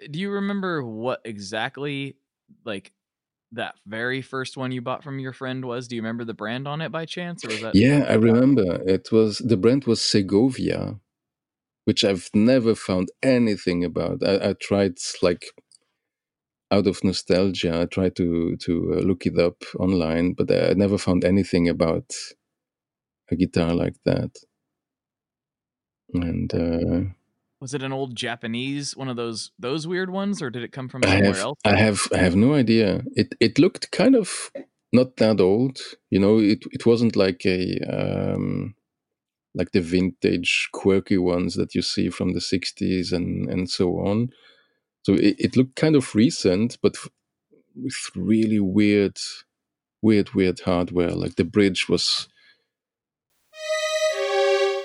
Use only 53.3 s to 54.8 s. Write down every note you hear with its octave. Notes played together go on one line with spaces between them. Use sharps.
D#5 B6
G4 C#5